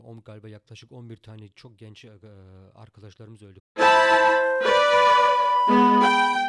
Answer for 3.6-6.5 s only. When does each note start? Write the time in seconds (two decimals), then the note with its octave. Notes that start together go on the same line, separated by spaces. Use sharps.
3.78 E4 C5 A5 B5
4.63 B4 D5
4.93 B5
5.68 G#3 B3
6.02 G5